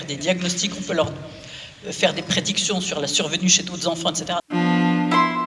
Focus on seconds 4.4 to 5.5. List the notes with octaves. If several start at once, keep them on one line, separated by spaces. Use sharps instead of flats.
F3 B3 D4
E4 C6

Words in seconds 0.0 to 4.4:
des diagnostics, on peut leur faire des prédictions sur la survenue chez d'autres enfants, etc.